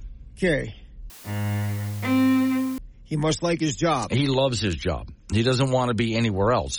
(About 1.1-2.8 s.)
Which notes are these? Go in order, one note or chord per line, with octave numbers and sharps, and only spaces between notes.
G#2
C4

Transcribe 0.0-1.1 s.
Okay.